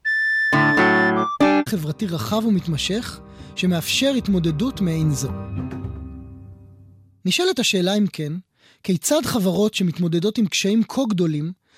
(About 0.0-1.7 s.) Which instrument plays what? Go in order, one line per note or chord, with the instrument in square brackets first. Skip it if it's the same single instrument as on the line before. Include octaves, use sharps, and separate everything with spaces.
[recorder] A6
[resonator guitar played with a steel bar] A2 D3
A2 F#3
[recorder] D6
[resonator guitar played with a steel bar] G3 D4 [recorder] G#5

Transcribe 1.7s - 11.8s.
חברתי רחב ומתמשך שמאפשר התמודדות מעין זו. נשאלת השאלה אם כן, כיצד חברות שמתמודדות עם קשיים כה גדולים